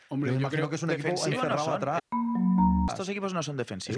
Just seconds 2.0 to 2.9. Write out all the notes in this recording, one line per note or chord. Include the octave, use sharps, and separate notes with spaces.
A#3 B5
F#3
D2 A#5